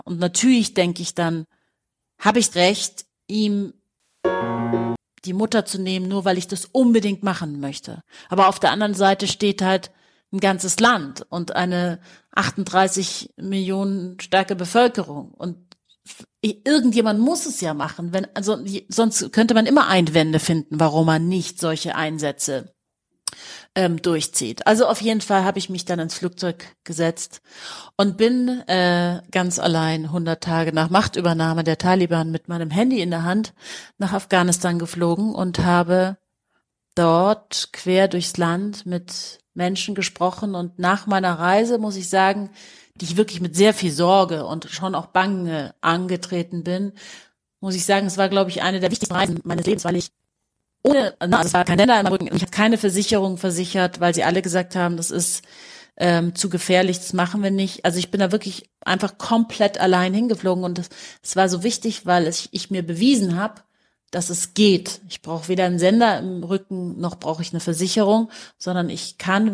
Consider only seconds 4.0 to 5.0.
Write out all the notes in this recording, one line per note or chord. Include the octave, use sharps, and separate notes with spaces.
F#3 A#4 C#5
A#2
A#2
F#3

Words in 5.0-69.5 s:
die Mutter zu nehmen, nur weil ich das unbedingt machen möchte. Aber auf der anderen Seite steht halt ein ganzes Land und eine 38 Millionen starke Bevölkerung. Und irgendjemand muss es ja machen, wenn, also, sonst könnte man immer Einwände finden, warum man nicht solche Einsätze ähm, durchzieht. Also auf jeden Fall habe ich mich dann ins Flugzeug gesetzt und bin äh, ganz allein 100 Tage nach Machtübernahme der Taliban mit meinem Handy in der Hand nach Afghanistan geflogen und habe dort quer durchs Land mit Menschen gesprochen und nach meiner Reise muss ich sagen, die ich wirklich mit sehr viel Sorge und schon auch Bange angetreten bin, muss ich sagen, es war, glaube ich, eine der wichtigsten Reisen meines Lebens, weil ich ohne, also es war kein Länder im Rücken, ich habe keine Versicherung versichert, weil sie alle gesagt haben, das ist ähm, zu gefährlich, das machen wir nicht. Also ich bin da wirklich einfach komplett allein hingeflogen und es war so wichtig, weil ich, ich mir bewiesen habe, dass es geht. Ich brauche weder einen Sender im Rücken noch brauche ich eine Versicherung, sondern ich kann,